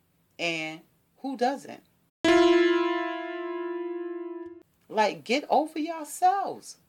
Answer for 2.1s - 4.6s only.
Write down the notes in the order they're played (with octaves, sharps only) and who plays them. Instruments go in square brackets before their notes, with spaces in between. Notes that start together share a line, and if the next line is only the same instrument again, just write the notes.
[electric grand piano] E4 F4